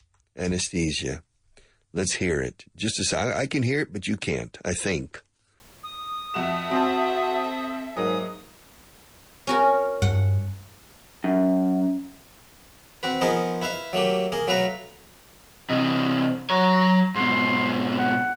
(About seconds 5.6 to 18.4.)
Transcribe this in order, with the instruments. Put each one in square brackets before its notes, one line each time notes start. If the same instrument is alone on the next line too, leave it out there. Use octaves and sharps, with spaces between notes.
[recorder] D#6
[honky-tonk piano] F2 F#4 E7 [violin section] A4 E5
[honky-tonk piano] C4 C5 A5 [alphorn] F#4
[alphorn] G#2 [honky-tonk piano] F#3 A#3 [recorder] D#6
[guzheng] C#4 F#4 A#4
[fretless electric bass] G2 [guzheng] F#5
[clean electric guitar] F#2
[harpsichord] C4 F#4 B4
F3 B3 D#4 G#4 A#4 C5
E4 B4 E5 F5
F#3 A3 A#3 G4
A#3 G#4 A#4
F#3 A3 B4 F5 A#5
[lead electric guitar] C3 E3 [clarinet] D#5
[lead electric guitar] F#3 C#5 [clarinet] A#5
[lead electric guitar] G#2 B2 [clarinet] C6
[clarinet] F#5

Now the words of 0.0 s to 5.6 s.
anesthesia. Let's hear it. Just as I, I can hear it, but you can't, I think.